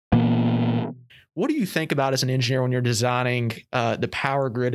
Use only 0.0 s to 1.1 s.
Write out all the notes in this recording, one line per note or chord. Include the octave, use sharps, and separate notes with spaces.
A#2 E3 A#3 B3